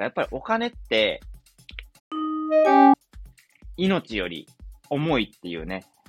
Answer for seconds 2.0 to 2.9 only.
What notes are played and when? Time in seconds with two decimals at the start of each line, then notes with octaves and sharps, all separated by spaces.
2.12 D#4
2.50 D#5
2.65 C#4 G4 C#5 G#5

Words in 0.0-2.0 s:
やっぱりお金って、